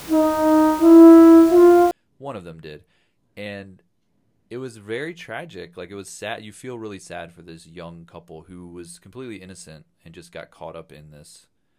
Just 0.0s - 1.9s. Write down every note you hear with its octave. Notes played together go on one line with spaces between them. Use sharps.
D#4
E4
F4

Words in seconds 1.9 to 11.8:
one of them did, and it was very tragic. Like it was sad. You feel really sad for this young couple who was completely innocent and just got caught up in this